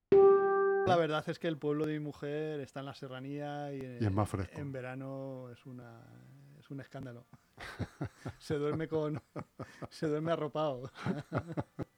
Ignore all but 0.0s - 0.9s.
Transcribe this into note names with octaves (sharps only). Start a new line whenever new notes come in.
G4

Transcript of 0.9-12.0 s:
la verdad es que el pueblo de mi mujer está en la serranía y, Y es más fresco. En verano es una es un escándalo. se duerme con se duerme arropado.